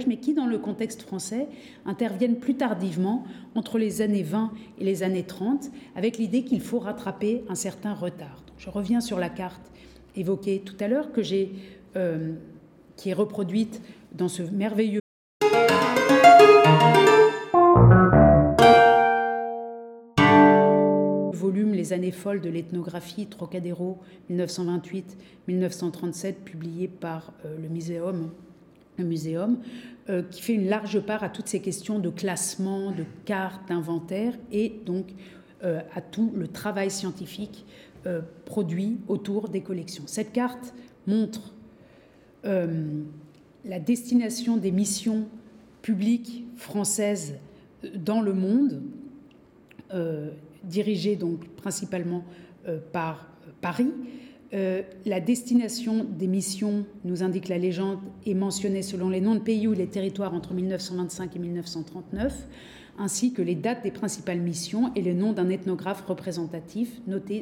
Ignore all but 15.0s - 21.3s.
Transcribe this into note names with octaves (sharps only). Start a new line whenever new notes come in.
G#4
A#3
F#2
B3
C5
C#4
F5
G#4
D#3
A#3
G4
A4
F4
A#1
F#3
D2
A#3 G5
D3 G3 A3